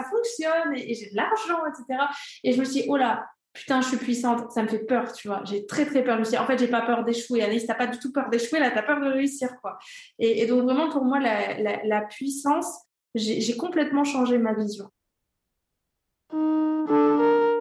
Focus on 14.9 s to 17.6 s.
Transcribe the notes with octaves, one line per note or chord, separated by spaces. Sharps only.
D#4
D4 A4
A#4